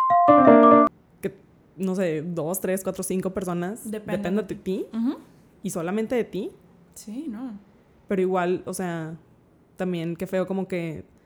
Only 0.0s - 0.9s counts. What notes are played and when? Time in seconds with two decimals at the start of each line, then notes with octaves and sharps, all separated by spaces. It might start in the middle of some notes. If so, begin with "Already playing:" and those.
Already playing: C6
0.10 F5
0.28 D4 D6
0.38 C4
0.45 A#3 D4 E5
0.63 D6
0.71 D4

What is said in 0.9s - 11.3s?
No sé, dos, tres, cuatro, cinco personas Depende dependen de ti y solamente de ti. Sí, no. Pero igual, o sea, también qué feo como que